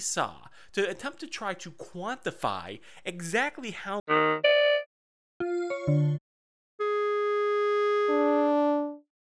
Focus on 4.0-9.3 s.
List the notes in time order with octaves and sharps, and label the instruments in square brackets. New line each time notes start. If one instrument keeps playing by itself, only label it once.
[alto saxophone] D#3
D5
[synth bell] F4
C#5
D3
[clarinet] G#4
[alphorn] D4